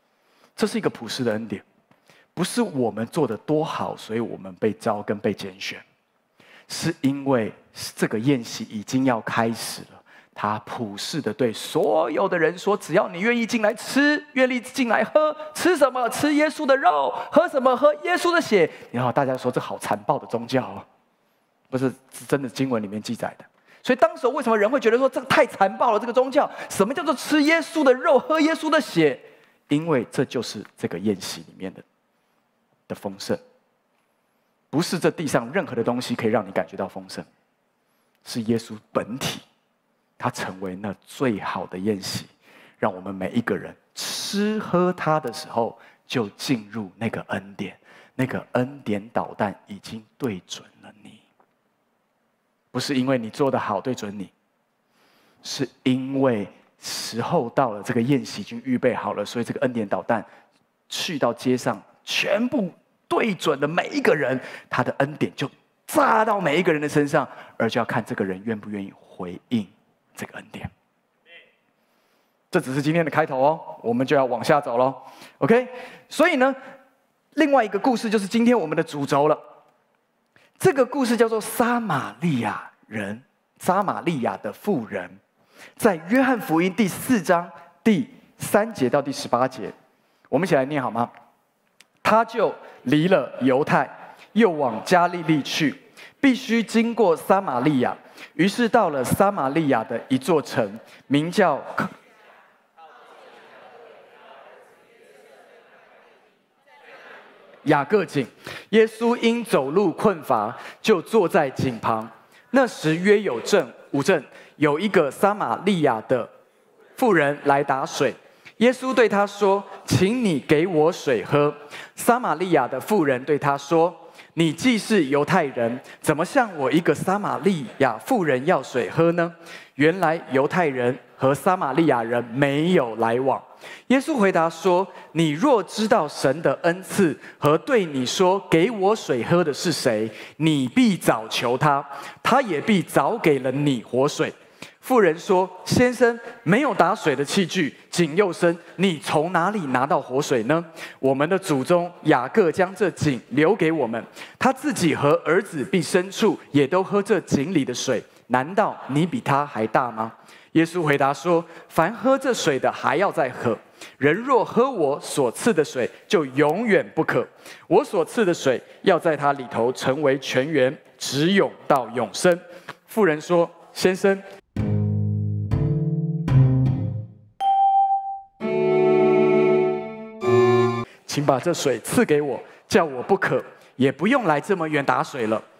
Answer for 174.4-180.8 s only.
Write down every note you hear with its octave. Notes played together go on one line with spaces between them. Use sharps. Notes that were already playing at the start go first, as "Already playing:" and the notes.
G#2 D#3
D3 E3
D#2 C3
G#2 F3
G5
D#3 A3 F#4
A#2 F4 F#4 D6